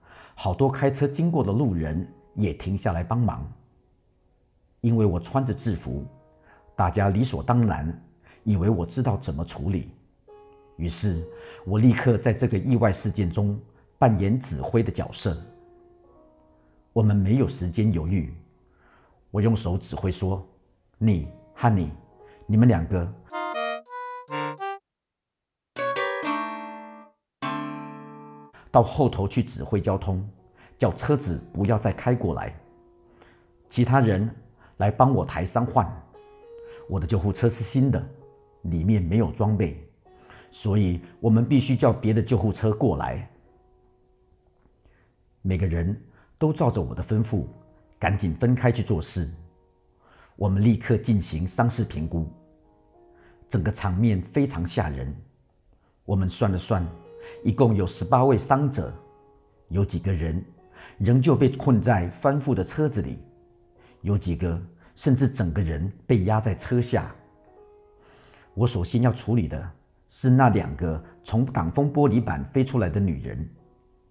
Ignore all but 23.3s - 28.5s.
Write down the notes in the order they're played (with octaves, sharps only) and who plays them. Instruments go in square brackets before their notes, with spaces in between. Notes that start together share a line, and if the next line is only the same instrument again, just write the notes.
[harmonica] D#4 F4
A#3 D#5
B4
D3 A#4 C5
G4
[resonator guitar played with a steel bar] B2 C#5
G4 A#4 B4 C#5
A3 D4 D#4
D3 A3 C4